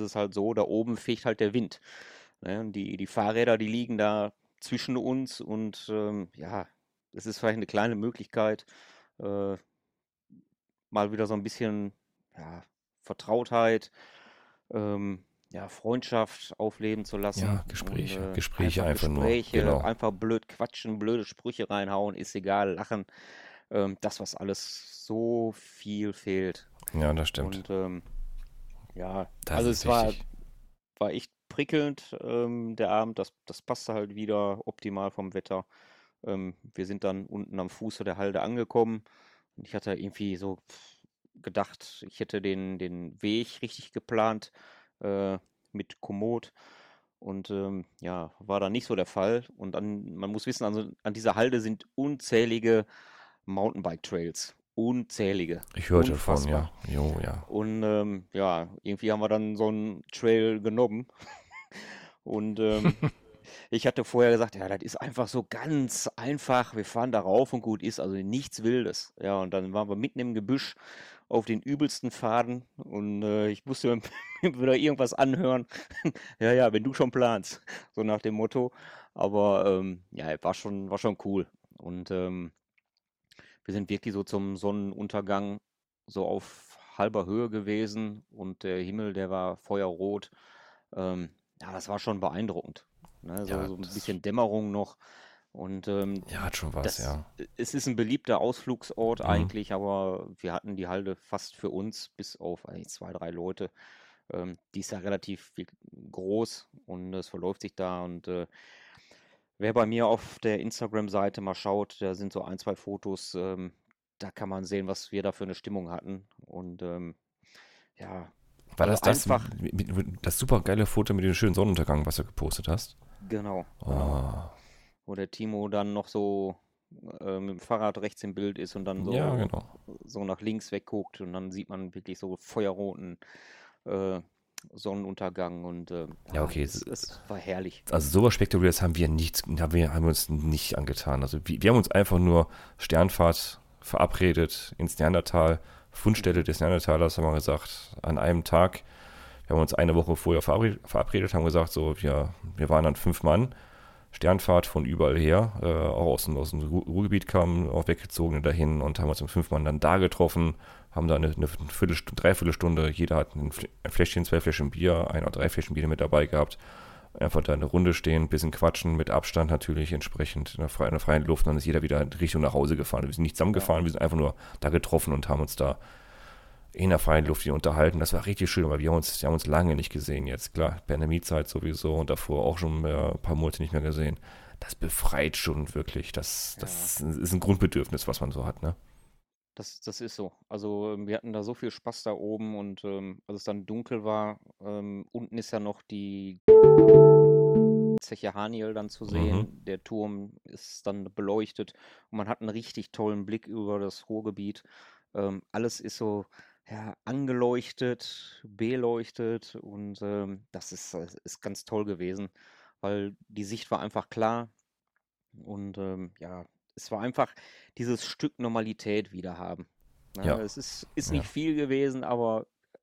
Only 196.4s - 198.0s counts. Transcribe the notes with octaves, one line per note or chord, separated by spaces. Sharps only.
A4
D3 G4
E4
A4
D3 G4
D3
A3